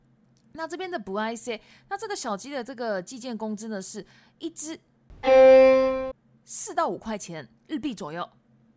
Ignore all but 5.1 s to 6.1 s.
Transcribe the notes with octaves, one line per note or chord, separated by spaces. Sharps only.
C4